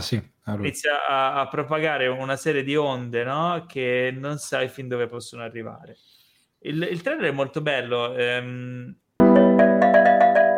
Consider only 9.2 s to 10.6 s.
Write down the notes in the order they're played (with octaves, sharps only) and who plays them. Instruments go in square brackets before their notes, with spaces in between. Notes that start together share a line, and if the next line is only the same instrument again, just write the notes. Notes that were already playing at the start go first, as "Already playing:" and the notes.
Already playing: [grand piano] G3 B3 E4
[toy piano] C#5 D#5
D5 E5
D#5 F5
D5 E5
D#5 F5
D#5 F5
D5 E5